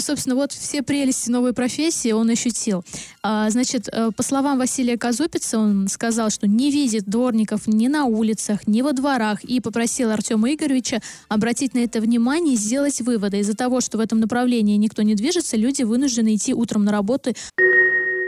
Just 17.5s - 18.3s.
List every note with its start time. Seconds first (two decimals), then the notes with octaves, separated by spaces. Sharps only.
17.58 F#4 B4 A#6
17.73 A#6